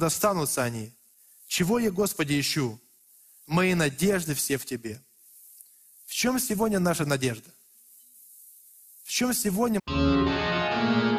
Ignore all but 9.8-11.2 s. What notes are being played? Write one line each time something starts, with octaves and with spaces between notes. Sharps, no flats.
D#2 C#3 F3 E6
F#4 G4
E2 F3 G#4 D#5 F#5 A5
F4
A#2 A3 A#3